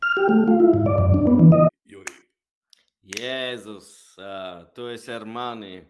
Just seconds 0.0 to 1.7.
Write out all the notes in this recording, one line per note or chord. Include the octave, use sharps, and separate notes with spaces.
F6
G4
A3
F4
E4
G#2
D5
F#2
D4
B3
E3
D#5